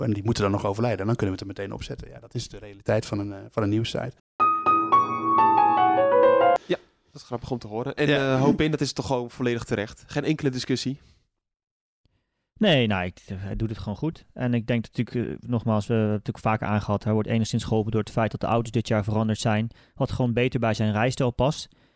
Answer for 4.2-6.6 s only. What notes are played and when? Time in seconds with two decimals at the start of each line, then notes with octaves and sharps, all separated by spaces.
4.40 D#6
4.66 D#6
4.92 C#6
5.38 A5
5.57 G#5
5.77 F#5
5.97 C#5
6.11 B4
6.23 C5
6.41 F5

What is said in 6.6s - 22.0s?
Ja, dat is grappig om te horen. En ja. uh, hoop in, dat is toch gewoon volledig terecht. Geen enkele discussie. Nee, nou, ik, hij doet het gewoon goed. En ik denk natuurlijk, nogmaals, we hebben het natuurlijk vaker aangehad. Hij wordt enigszins geholpen door het feit dat de auto's dit jaar veranderd zijn. Wat gewoon beter bij zijn rijstijl past.